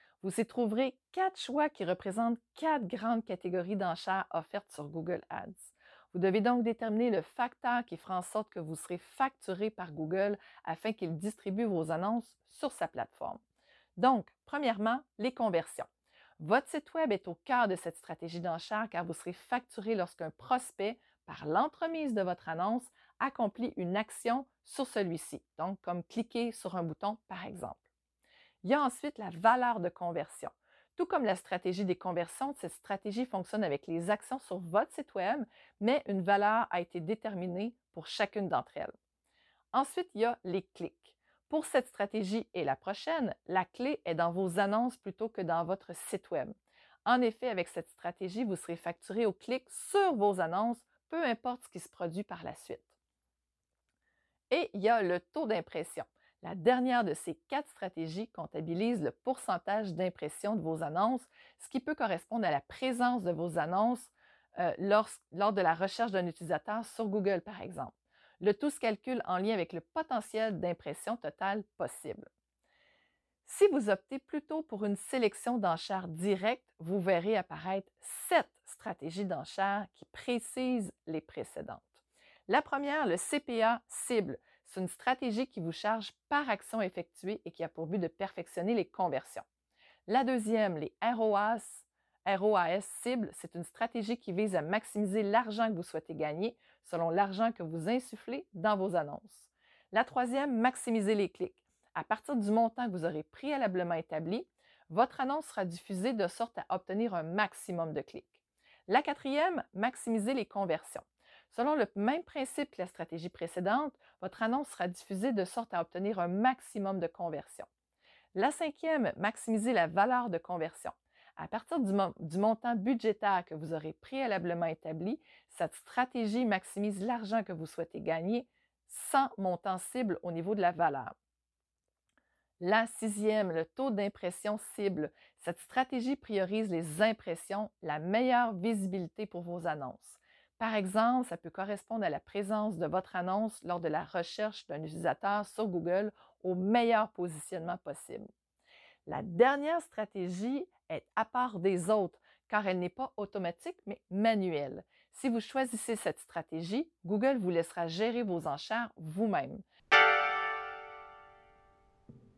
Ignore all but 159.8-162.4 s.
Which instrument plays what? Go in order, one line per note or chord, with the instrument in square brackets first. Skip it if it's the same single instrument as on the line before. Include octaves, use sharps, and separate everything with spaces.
[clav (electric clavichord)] G4 A4 D5 F5 F#5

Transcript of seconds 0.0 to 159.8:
Vous y trouverez quatre choix qui représentent quatre grandes catégories d'enchères offertes sur Google Ads. Vous devez donc déterminer le facteur qui fera en sorte que vous serez facturé par Google afin qu'il distribue vos annonces sur sa plateforme. Donc, premièrement, les conversions. Votre site Web est au cœur de cette stratégie d'enchère car vous serez facturé lorsqu'un prospect, par l'entremise de votre annonce, accomplit une action sur celui-ci, donc comme cliquer sur un bouton par exemple. Il y a ensuite la valeur de conversion. Tout comme la stratégie des conversions, cette stratégie fonctionne avec les actions sur votre site Web, mais une valeur a été déterminée pour chacune d'entre elles. Ensuite, il y a les clics. Pour cette stratégie et la prochaine, la clé est dans vos annonces plutôt que dans votre site Web. En effet, avec cette stratégie, vous serez facturé au clic sur vos annonces, peu importe ce qui se produit par la suite. Et il y a le taux d'impression. La dernière de ces quatre stratégies comptabilise le pourcentage d'impression de vos annonces, ce qui peut correspondre à la présence de vos annonces euh, lors, lors de la recherche d'un utilisateur sur Google, par exemple. Le tout se calcule en lien avec le potentiel d'impression totale possible. Si vous optez plutôt pour une sélection d'enchères directes, vous verrez apparaître sept stratégies d'enchères qui précisent les précédentes. La première, le CPA cible. C'est une stratégie qui vous charge par action effectuée et qui a pour but de perfectionner les conversions. La deuxième, les ROAS, ROAS cibles, c'est une stratégie qui vise à maximiser l'argent que vous souhaitez gagner selon l'argent que vous insufflez dans vos annonces. La troisième, maximiser les clics. À partir du montant que vous aurez préalablement établi, votre annonce sera diffusée de sorte à obtenir un maximum de clics. La quatrième, maximiser les conversions. Selon le même principe que la stratégie précédente, votre annonce sera diffusée de sorte à obtenir un maximum de conversion. La cinquième, maximiser la valeur de conversion. À partir du, du, montant budgétaire que vous aurez préalablement établi, cette stratégie maximise l'argent que vous souhaitez gagner sans montant cible au niveau de la valeur. La sixième, le taux d'impression cible. Cette stratégie priorise les impressions, la meilleure visibilité pour vos annonces. Par exemple, ça peut correspondre à la présence de votre annonce lors de la recherche d'un utilisateur sur Google au meilleur positionnement possible. La dernière stratégie est à part des autres car elle n'est pas automatique mais manuelle. Si vous choisissez cette stratégie, Google vous laissera gérer vos enchères vous-même,